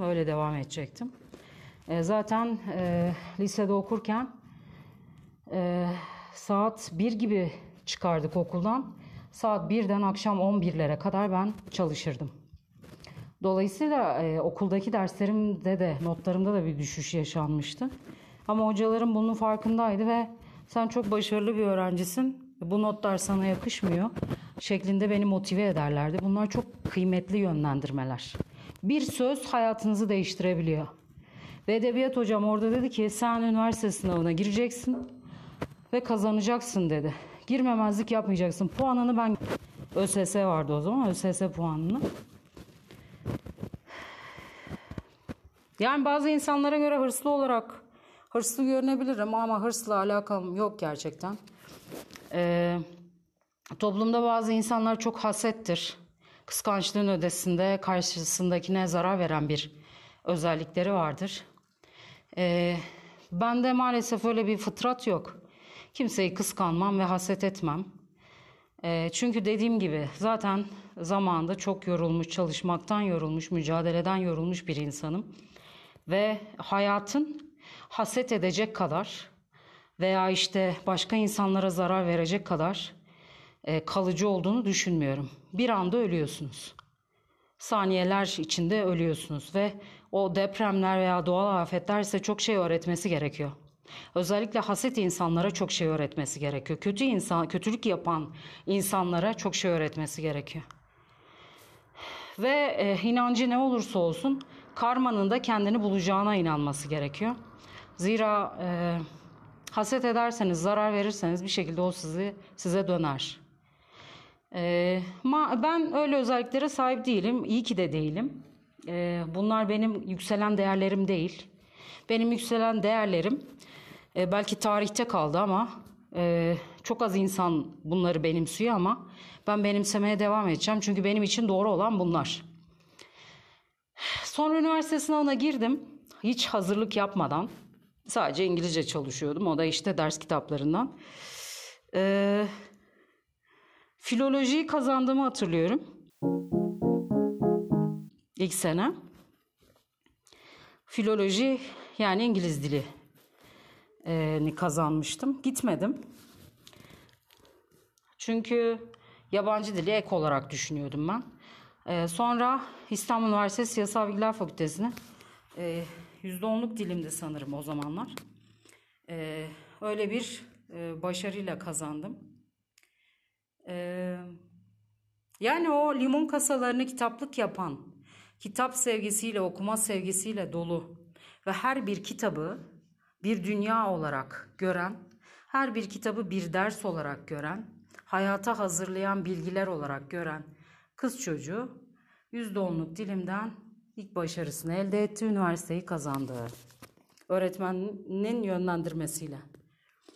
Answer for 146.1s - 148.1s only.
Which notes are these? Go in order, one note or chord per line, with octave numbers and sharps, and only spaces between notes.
F3 C#4 A#4
F3 G#3 F4
F3 A#3 C#4 A#4
G#3 C#4 G#4
F3 G#3 F4 G#4
D#3 G#3 D#4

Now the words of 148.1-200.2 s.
ilk sene. Filoloji yani İngiliz dili kazanmıştım. Gitmedim. Çünkü yabancı dili ek olarak düşünüyordum ben. Sonra İstanbul Üniversitesi Siyasal Bilgiler Fakültesine e, %10'luk dilimdi sanırım o zamanlar. Öyle bir başarıyla kazandım. Ee, yani o limon kasalarını kitaplık yapan, kitap sevgisiyle, okuma sevgisiyle dolu ve her bir kitabı bir dünya olarak gören, her bir kitabı bir ders olarak gören, hayata hazırlayan bilgiler olarak gören kız çocuğu %10'luk dilimden ilk başarısını elde etti, üniversiteyi kazandı. Öğretmenin yönlendirmesiyle.